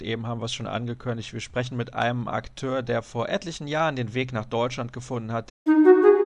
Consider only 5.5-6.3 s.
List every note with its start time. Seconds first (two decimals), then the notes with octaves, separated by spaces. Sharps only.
5.66 D#4
5.85 F#4
6.03 G#4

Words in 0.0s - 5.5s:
Eben haben wir es schon angekündigt. Wir sprechen mit einem Akteur, der vor etlichen Jahren den Weg nach Deutschland gefunden hat,